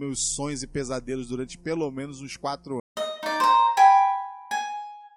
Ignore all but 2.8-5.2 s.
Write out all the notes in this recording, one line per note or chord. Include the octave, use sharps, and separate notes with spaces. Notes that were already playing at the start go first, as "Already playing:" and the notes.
D#5
D#4 D5
C5 A#5
G5 G#5 B5
G#5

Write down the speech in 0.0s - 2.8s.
meus sonhos e pesadelos durante pelo menos uns quatro